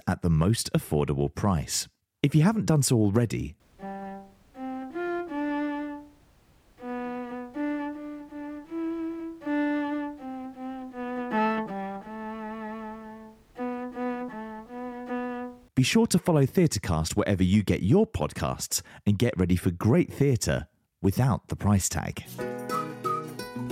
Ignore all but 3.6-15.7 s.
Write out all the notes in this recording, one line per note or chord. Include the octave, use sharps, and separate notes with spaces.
G3
C4
F4
D4
B3
D4
D4
D4
E4
D4
C4
C4
B3
A3
G3
A3
B3
B3
A3
B3
B3